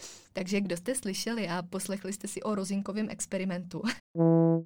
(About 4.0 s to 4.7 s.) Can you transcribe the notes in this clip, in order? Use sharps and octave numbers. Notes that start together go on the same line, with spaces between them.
E3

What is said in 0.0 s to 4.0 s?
Takže kdo jste slyšeli a poslechli jste si o rozinkovém experimentu,